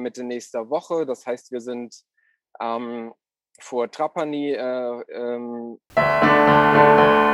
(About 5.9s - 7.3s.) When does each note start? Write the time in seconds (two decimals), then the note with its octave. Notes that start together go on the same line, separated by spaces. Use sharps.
5.97 D2 E5
6.22 D3 A3 D4
6.47 D2
6.72 D3 A3 D4
6.98 D2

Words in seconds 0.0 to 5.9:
Mitte nächster Woche. Das heißt, wir sind ähm, vor Trapani äh, ähm,